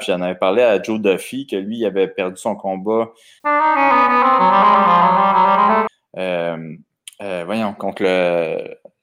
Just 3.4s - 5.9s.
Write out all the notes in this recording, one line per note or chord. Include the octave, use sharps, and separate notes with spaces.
D4
D#4
C#4
B3
B3
C4
F#3
G3
G#3
G3
F3
F#3
G3
F#3
G3
G#3
A3